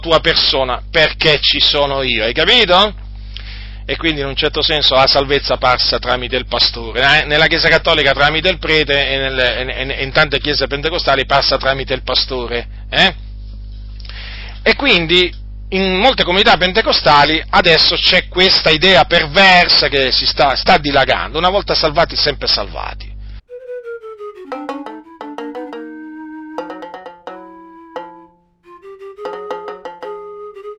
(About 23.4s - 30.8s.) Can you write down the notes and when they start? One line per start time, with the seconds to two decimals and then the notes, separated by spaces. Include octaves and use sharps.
23.49 B4
23.59 C5
23.66 B4
23.83 A#4
24.00 A4
24.17 G#4
24.35 F#4
24.45 C#4
24.52 C4 D4
24.69 C#4 D4
24.86 A3 D#4
25.03 E4
25.20 A3 D4
25.37 A#3 D4
25.55 B3 D#4
25.65 D4
25.72 A#3 D#4
26.58 F3
26.70 F#3
26.82 F3
26.94 F#3
27.06 F3
27.27 F#3 E4
27.96 F3
28.64 F4
28.82 G4
28.99 G4
29.16 G#4
29.25 F3
29.33 F#3
29.51 F3
29.68 F#3
29.85 F3
30.02 F3 G#4
30.54 G4
30.62 G#4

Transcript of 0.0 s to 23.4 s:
tua persona perché ci sono io, hai capito? E quindi in un certo senso la salvezza passa tramite il pastore. Eh? Nella Chiesa Cattolica tramite il prete e, nel, e in tante chiese pentecostali passa tramite il pastore. Eh? E quindi in molte comunità pentecostali adesso c'è questa idea perversa che si sta, sta dilagando, una volta salvati sempre salvati.